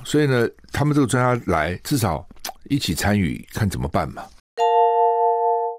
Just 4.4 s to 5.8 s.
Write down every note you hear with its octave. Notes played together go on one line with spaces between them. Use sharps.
A#4 F5 A5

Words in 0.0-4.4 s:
所以呢，他们这个专家来，至少一起参与，看怎么办嘛。